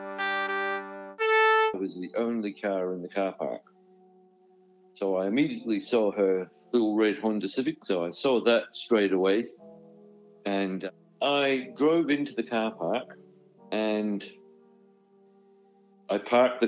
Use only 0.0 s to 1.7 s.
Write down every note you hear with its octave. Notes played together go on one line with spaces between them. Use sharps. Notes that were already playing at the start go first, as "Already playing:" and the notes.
Already playing: G3 D4
G4
G4
A4